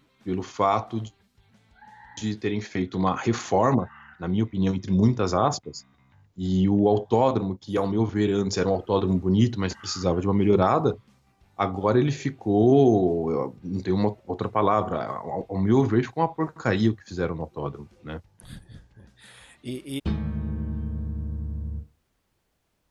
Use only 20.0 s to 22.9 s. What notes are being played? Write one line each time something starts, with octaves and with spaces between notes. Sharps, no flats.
D2 G#2 D#3 A3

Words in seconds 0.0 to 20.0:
pelo fato de, de terem feito uma reforma, na minha opinião, entre muitas aspas, e o autódromo, que ao meu ver antes era um autódromo bonito, mas precisava de uma melhorada, Agora ele ficou. Não tem uma outra palavra. Ao, ao meu ver, ficou uma porcaria o que fizeram no autódromo, né? E,